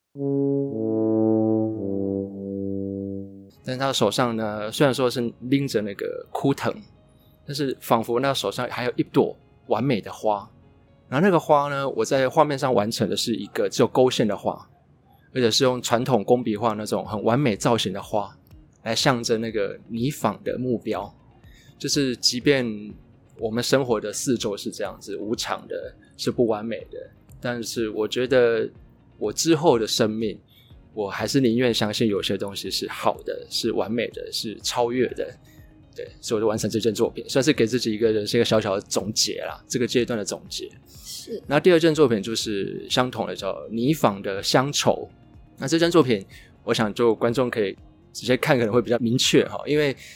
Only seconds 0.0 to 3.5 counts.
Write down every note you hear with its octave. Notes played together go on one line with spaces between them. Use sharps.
C#3
A2
G2
G2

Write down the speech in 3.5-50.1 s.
但是他手上呢，虽然说是拎着那个枯藤，但是仿佛那手上还有一朵完美的花。然后那个花呢，我在画面上完成的是一个只有勾线的花，而且是用传统工笔画那种很完美造型的花。来象征那个你访的目标，就是即便我们生活的四周是这样子无常的，是不完美的，但是我觉得我之后的生命，我还是宁愿相信有些东西是好的，是完美的，是超越的。对，所以我就完成这件作品，算是给自己一个人生一个小小的总结啦，这个阶段的总结。是。那第二件作品就是相同的，叫你访的乡愁。那这件作品，我想就观众可以。直接看可能会比较明确哈，因为